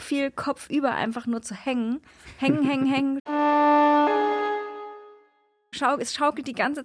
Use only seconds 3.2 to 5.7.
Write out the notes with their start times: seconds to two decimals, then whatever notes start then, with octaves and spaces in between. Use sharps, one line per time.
3.31 D4
4.07 G#4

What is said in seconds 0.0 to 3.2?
viel Kopf über einfach nur zu hängen. Hängen, hängen, hängen.